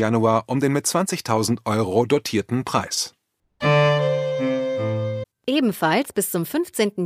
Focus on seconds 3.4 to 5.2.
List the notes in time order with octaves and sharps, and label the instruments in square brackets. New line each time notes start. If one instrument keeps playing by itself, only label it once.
[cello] D3 [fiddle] D5
[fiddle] C5
[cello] C3
A2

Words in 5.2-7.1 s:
Ebenfalls bis zum 15.